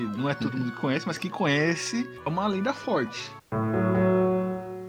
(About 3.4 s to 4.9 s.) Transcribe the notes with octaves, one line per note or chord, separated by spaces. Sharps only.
A2
F#3
F#3